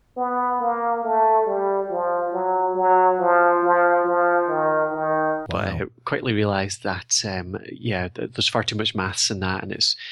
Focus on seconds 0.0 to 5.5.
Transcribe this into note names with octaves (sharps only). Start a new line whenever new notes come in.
B3
A#3
A3
G3
F3
F#3
F#3
F3
F3
F3
D#3
D#3